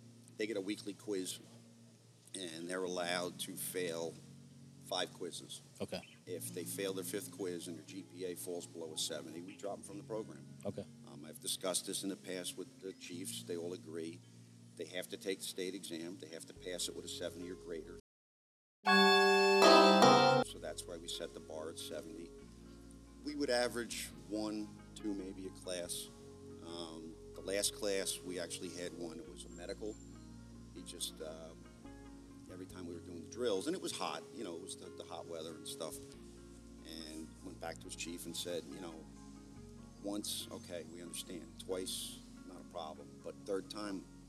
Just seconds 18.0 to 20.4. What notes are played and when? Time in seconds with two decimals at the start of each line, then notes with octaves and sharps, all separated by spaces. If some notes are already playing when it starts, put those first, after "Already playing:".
18.87 G3 F#5 A5 C#6 G#6
19.62 C4 D#4 E4
20.02 C#3 B3 C4 A#4